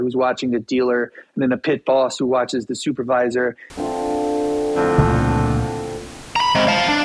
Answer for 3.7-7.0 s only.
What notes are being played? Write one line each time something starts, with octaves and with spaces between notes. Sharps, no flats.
D3 C4 F4
F2 A2 D3 A4
C#2 A#2 A3
A#5 B5
G#3 C4
F5 A5
D4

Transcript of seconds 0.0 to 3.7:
who's watching the dealer, and then a pit boss who watches the supervisor,